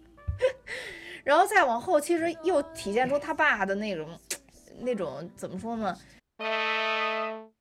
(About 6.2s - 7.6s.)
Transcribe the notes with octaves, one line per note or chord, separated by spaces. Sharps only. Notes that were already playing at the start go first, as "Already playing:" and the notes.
A3 D#5 E5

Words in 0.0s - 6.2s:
然后再往后，其实又体现出他爸的那种那种怎么说呢？